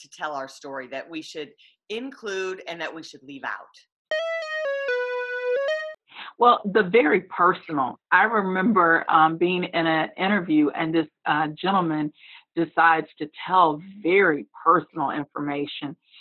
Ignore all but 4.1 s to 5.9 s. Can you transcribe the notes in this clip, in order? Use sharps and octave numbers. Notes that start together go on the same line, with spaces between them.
D#5
E5
D#5
C#5
B4
C#5
D#5